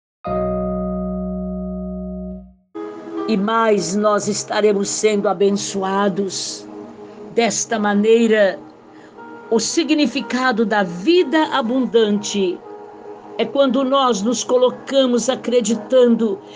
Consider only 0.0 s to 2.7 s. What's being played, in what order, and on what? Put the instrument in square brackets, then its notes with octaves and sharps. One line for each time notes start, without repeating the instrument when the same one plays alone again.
[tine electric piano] B1 F#3 D#5 F5 D#6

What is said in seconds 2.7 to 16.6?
e mais nós estaremos sendo abençoados. Desta maneira, o significado da vida abundante é quando nós nos colocamos acreditando